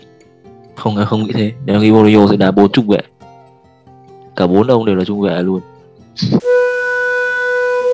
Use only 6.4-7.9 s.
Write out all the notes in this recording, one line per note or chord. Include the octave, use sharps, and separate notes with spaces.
B4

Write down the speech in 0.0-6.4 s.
Không không nghĩ thế. Em nghĩ Mourinho sẽ đá bốn trung vệ. Cả bốn ông đều là trung vệ luôn.